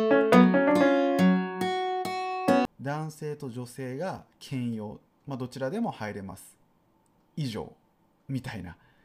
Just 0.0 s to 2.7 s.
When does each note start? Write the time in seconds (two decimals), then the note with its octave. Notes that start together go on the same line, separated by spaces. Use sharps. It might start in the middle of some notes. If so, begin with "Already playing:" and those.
Already playing: A3
0.11 C#4
0.32 F#3 B3
0.54 C#4
0.67 D4
0.75 F4
0.81 C#4
1.19 F#3
1.61 F#4
2.05 F#4
2.48 B3 C#4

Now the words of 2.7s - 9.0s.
男性と女性が兼用、まあ、どちらでも入れます。以上。みたいな。